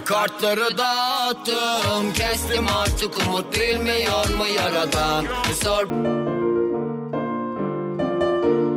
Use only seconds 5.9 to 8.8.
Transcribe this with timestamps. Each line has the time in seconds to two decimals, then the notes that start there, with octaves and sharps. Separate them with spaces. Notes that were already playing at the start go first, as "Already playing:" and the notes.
Already playing: D3 A#3 F4
6.05 D5
6.26 A#2 F3 D4 F4 C5
6.41 A#4
6.56 A#4
6.70 D3 A#3 D4
7.13 A#2 A#3 D4 F4 C5
7.56 D3 G3 D4 F4
7.99 F3 C4 F4 D5
8.21 D5
8.42 D3 A#3 D4 F4 A#4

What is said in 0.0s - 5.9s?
kartları dağıttım Kestim artık umut bilmiyor mu yaradan E, Sor